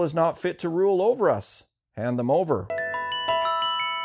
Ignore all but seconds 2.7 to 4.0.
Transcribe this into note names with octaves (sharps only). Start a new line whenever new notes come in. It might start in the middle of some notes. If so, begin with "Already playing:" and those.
Already playing: B4 E5
A6
B5
F#7
E5 B5
E6
F#7
C#7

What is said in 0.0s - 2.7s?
is not fit to rule over us? Hand them over.